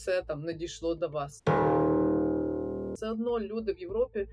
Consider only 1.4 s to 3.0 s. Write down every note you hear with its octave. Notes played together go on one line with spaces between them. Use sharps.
D#1